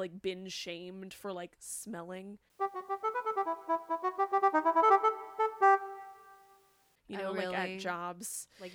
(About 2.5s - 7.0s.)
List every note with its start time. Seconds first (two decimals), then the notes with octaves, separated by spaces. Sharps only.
2.60 G4
2.75 F#4
2.89 G4
3.03 A4
3.14 B4
3.25 A4
3.36 G4
3.46 E4
3.68 E4
3.90 E4
4.03 F#4
4.19 G4
4.32 G4
4.42 G4
4.53 D#4
4.65 E4
4.75 E4
4.83 A4
4.90 G4
5.03 A4
5.39 A4
5.61 G4